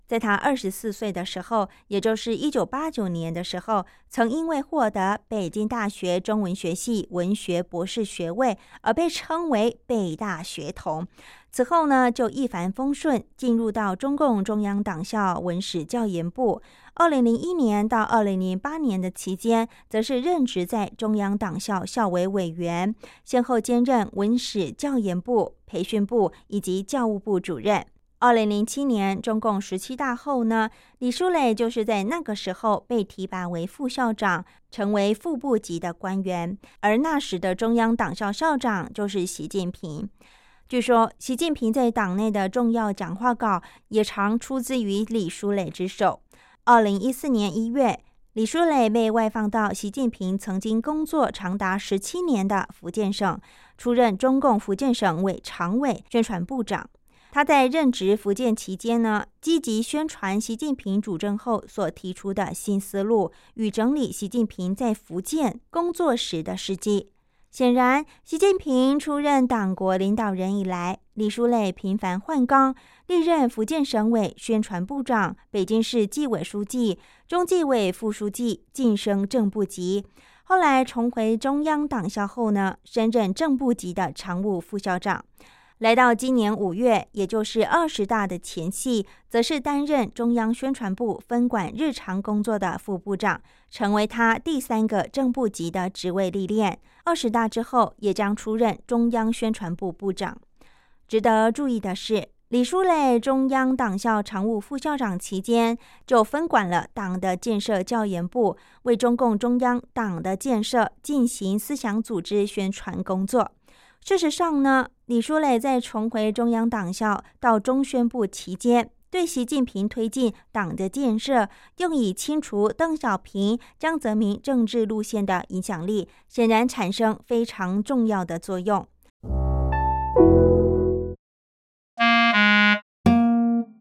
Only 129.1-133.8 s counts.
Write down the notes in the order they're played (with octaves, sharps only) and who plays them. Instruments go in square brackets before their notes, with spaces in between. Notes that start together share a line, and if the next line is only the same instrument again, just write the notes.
[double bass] C2
[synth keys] A5
[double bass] F1 [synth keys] E4 F#4 B4
[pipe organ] A#3
G#3
[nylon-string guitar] A#3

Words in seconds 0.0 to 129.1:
在他二十四岁的时候，也就是一九八九年的时候，曾因为获得北京大学中文学系文学博士学位而被称为“北大学童”。此后呢，就一帆风顺进入到中共中央党校文史教研部。二零零一年到二零零八年的期间，则是任职在中央党校校委委员，先后兼任文史教研部、培训部以及教务部主任。二零零七年中共十七大后呢，李书磊就是在那个时候被提拔为副校长，成为副部级的官员。而那时的中央党校校长就是习近平。据说，习近平在党内的重要讲话稿也常出自于李书磊之手。二零一四年一月，李书磊被外放到习近平曾经工作长达十七年的福建省，出任中共福建省委常委、宣传部长。他在任职福建期间呢，积极宣传习近平主政后所提出的新思路，与整理习近平在福建工作时的事迹。显然，习近平出任党国领导人以来，李书磊频繁换岗，历任福建省委宣传部长、北京市纪委书记、中纪委副书记，晋升正部级。后来重回中央党校后呢，升任正部级的常务副校长。来到今年五月，也就是二十大的前夕，则是担任中央宣传部分管日常工作的副部长，成为他第三个正部级的职位历练。二十大之后，也将出任中央宣传部部长。值得注意的是，李书磊中央党校常务副校长期间，就分管了党的建设教研部，为中共中央党的建设进行思想组织宣传工作。事实上呢，李书磊在重回中央党校到中宣部期间，对习近平推进党的建设，用以清除邓小平、江泽民政治路线的影响力，显然产生非常重要的作用。